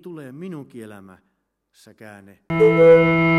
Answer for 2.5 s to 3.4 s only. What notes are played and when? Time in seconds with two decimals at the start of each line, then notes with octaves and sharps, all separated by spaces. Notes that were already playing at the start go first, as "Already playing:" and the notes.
Already playing: E3
2.60 A4
2.78 B4